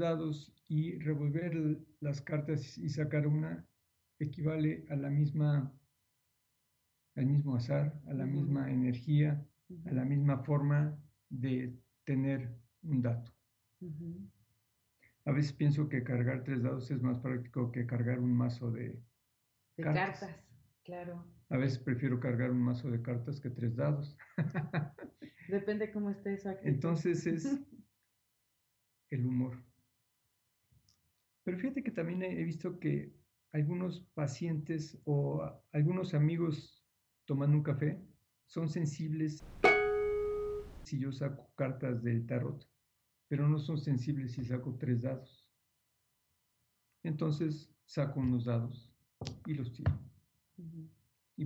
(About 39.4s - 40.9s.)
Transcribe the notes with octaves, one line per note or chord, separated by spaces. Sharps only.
G#4 F#5